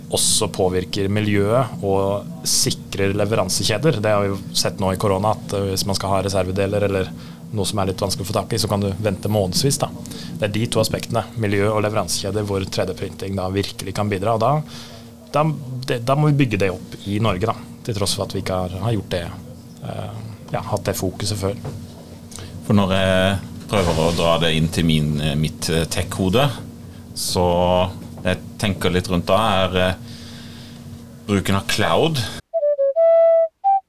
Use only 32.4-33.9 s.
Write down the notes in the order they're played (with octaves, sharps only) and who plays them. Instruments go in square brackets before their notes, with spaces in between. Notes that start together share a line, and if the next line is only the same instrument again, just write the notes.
[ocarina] E5
D5
C#5
E5
G5